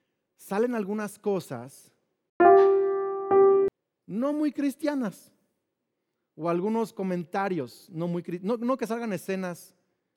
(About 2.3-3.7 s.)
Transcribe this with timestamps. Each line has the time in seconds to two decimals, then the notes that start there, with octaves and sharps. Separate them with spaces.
2.40 F4
2.45 G4
3.31 G4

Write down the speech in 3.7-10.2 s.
no muy cristianas o algunos comentarios no muy no, no que salgan escenas